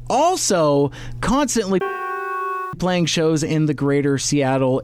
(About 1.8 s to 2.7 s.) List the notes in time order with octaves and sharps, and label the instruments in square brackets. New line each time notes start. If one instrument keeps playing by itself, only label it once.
[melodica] F#4 [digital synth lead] G4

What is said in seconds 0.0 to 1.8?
also constantly